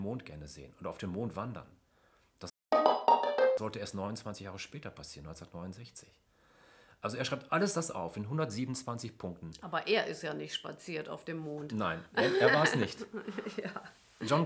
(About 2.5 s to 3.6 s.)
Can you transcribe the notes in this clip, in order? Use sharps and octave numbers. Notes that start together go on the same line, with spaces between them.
D#4
B5
A#5
D5
C5